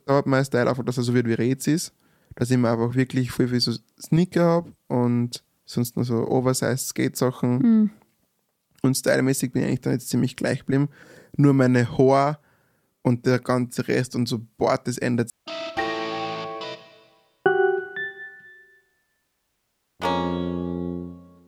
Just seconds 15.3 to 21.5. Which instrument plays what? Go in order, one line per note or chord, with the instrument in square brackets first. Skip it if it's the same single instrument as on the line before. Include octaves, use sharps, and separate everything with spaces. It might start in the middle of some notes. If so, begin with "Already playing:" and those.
[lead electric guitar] D#4 E4 [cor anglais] E5
[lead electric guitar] A2 E3 [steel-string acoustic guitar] E4 F4 A4 [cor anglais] C#5 [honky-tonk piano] G5 A#6
[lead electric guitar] F#3 D#5 [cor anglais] B4
[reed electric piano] F#4 G4 F#6
A6
[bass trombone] F2 [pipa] G#3 A#3 C#4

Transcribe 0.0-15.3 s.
da hat mein Style einfach, dass er so wird wie Rez ist. Dass ich mir einfach wirklich viel, viel so Sneaker habe und sonst nur so Oversized Skate-Sachen. Hm. Und stylmäßig bin ich eigentlich dann jetzt ziemlich gleich geblieben. Nur meine Haare und der ganze Rest und so Bord, das ändert